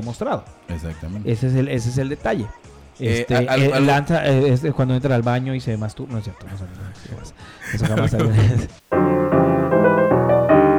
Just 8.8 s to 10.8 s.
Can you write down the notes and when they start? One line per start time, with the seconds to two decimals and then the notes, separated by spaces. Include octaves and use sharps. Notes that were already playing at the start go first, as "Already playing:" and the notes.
8.92 F2 D3 F#3 C5
9.32 F2 C#3 E3 G3
9.71 G#2 E3 G3 C5
9.84 B4
9.97 C5
10.10 E2 B2 F#3 C#5
10.29 D5
10.49 D#2 D3 G3 D#5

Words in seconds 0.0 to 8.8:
mostrado. Exactamente. Ese es el, ese es el detalle. Eh, Este, al- eh, algo- lanza, eh, es cuando entra al baño y se masturba. No es cierto, no es cierto, Eso jamás.